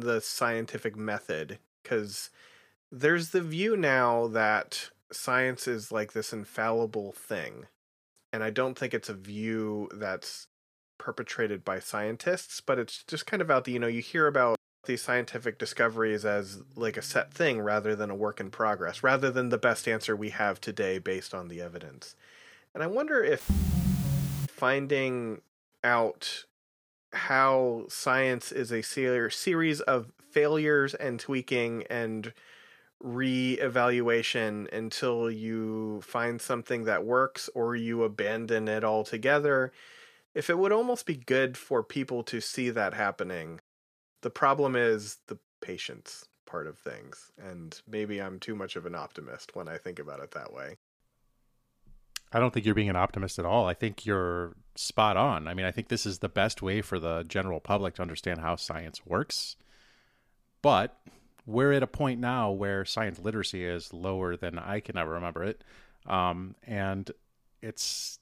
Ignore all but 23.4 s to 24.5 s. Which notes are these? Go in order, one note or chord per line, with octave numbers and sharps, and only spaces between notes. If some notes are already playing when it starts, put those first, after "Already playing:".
D#2 G3
F#3
C#3
F3
C#3 F#3
C#3
C#3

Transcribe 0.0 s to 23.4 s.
the scientific method. Because there's the view now that science is like this infallible thing. And I don't think it's a view that's perpetrated by scientists, but it's just kind of out the, you know, you hear about these scientific discoveries as like a set thing rather than a work in progress, rather than the best answer we have today based on the evidence. And I wonder if